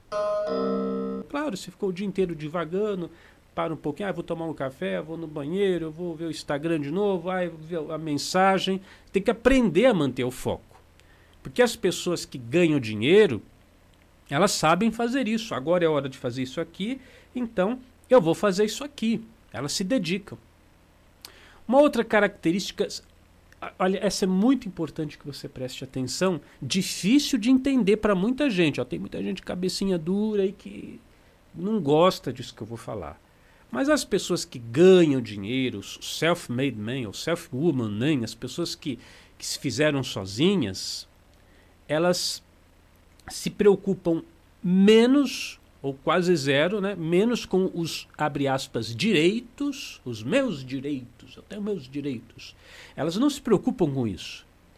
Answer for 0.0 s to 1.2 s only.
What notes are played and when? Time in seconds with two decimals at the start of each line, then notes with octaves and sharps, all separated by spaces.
0.12 G#3
0.47 C2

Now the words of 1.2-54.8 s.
É claro, você ficou o dia inteiro divagando, para um pouquinho, ah, vou tomar um café, vou no banheiro, vou ver o Instagram de novo, ah, vou ver a mensagem. Tem que aprender a manter o foco. Porque as pessoas que ganham dinheiro, elas sabem fazer isso. Agora é hora de fazer isso aqui, então eu vou fazer isso aqui. Elas se dedicam. Uma outra característica olha, essa é muito importante que você preste atenção. Difícil de entender para muita gente. Ó, tem muita gente cabecinha dura e que não gosta disso que eu vou falar. Mas as pessoas que ganham dinheiro, self-made man ou self-woman man, as pessoas que, que se fizeram sozinhas, elas se preocupam menos ou quase zero, né? menos com os, abre aspas, direitos, os meus direitos, eu tenho meus direitos. Elas não se preocupam com isso.